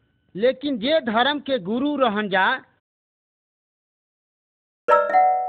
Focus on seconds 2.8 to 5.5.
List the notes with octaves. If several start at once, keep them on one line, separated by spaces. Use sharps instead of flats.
B4 D5 D#5 A#5 E6
E5 F#5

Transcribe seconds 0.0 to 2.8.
लेकिन जे धर्म के गुरु रहन जा